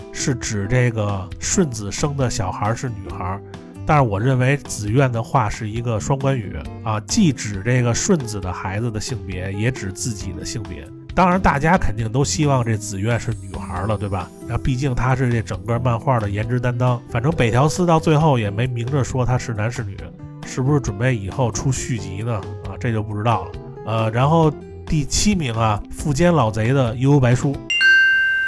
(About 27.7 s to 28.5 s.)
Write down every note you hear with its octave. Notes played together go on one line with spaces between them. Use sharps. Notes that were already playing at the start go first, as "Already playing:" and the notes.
Already playing: C7 F7
G6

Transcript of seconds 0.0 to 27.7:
是指这个顺子生的小孩是女孩，但是我认为子苑的话是一个双关语啊，既指这个顺子的孩子的性别，也指自己的性别。当然，大家肯定都希望这子苑是女孩了，对吧？然后毕竟她是这整个漫画的颜值担当。反正北条司到最后也没明着说他是男是女，是不是准备以后出续集呢？啊，这就不知道了。呃，然后第七名啊，富坚老贼的《悠悠白书》